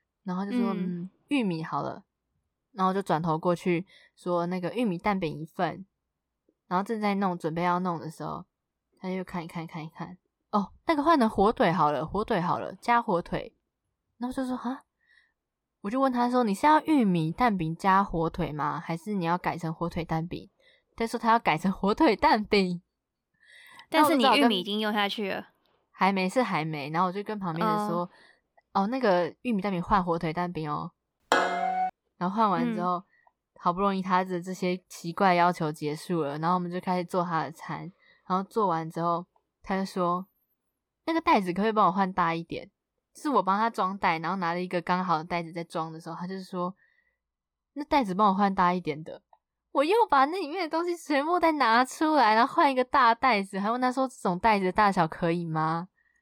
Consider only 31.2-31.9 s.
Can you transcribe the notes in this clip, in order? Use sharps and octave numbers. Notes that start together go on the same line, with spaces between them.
F#3 F5
F#5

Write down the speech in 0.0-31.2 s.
然后就说：“嗯，嗯，玉米好了。”然后就转头过去说：“那个玉米蛋饼一份。”然后正在弄，准备要弄的时候，他就看一看，看一看。哦，那个换成火腿好了，火腿好了，加火腿。然后就说哈，我就问他说：“你是要玉米蛋饼加火腿吗？还是你要改成火腿蛋饼？”他说他要改成火腿蛋饼，但是你玉米已经用下去了，还没是还没。然后我就跟旁边的说：“oh. 哦，那个玉米蛋饼换火腿蛋饼哦。”